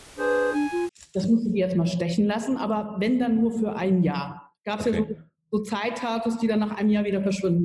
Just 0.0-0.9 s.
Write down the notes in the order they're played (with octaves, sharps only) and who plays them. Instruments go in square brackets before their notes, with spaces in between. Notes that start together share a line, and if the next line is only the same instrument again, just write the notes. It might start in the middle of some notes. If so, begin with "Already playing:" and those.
[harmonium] D4 G#4 C5 [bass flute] B4
[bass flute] D4 [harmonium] G#5
[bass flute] F4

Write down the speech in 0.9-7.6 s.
Das musst du dir erstmal stechen lassen, aber wenn dann nur für ein Jahr. Gab es okay. ja so so Zeittatus, die dann nach einem Jahr wieder verschwinden.